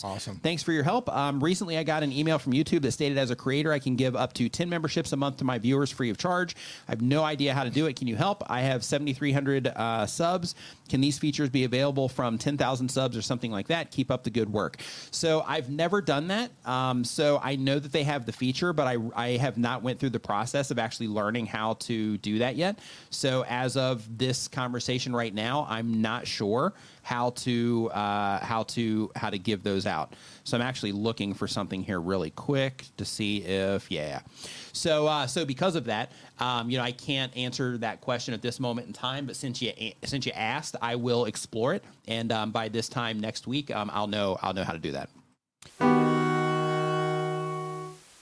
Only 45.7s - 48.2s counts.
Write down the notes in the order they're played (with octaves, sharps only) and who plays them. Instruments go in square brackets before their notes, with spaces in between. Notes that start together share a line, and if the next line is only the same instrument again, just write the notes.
[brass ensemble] D#3 F#4 [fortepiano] B3 G4